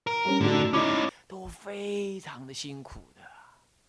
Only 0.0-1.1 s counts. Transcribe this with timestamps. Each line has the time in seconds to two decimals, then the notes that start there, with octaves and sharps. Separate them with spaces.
0.07 A#4
0.25 G3 C#4
0.41 A2 D3 D4 D#4 F#4
0.73 C#4 D#4 E4 B5 D6